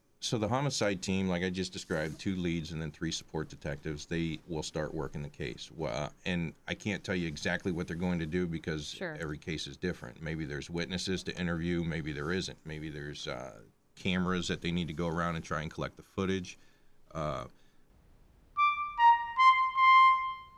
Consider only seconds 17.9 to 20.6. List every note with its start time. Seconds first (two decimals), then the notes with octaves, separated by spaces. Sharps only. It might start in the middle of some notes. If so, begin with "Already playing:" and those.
18.58 D6
18.98 A#5
19.38 C6
19.77 C6